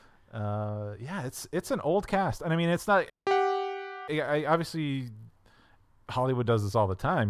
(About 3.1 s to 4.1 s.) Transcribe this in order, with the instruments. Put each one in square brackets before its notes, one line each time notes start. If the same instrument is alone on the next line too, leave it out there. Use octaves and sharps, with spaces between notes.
[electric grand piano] G4 F#5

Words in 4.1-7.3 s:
I, obviously Hollywood does this all the time.